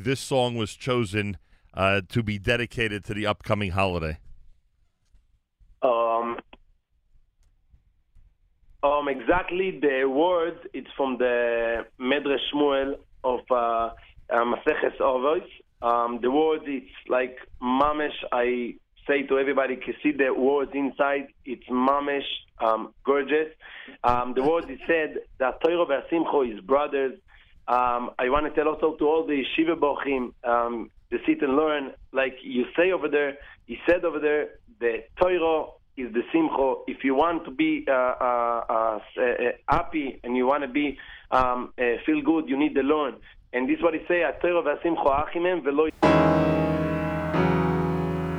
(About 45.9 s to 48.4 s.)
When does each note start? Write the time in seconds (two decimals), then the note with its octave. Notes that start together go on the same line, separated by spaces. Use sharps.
46.03 E2 D#3 G#3 C#4 E4
47.34 E2 C#3 F#3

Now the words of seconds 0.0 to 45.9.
this song was chosen uh, to be dedicated to the upcoming holiday. Um, um, exactly the words, it's from the Medrash Shmuel of uh, uh, Maseches Ovos. Um, the words, it's like Mamesh, I say to everybody, can see the words inside, it's Mamesh, um, gorgeous. Um, the words, he said, that Torah v'Asimcho is brothers. Um, I want to tell also to all the Yeshiva Bochim, um, to sit and learn, like you say over there, he said over there, the Torah is the Simcho. If you want to be uh, uh, uh, uh, happy and you want to be um, uh, feel good, you need to learn. And this is what he say, Atero v'asim choachimem v'lo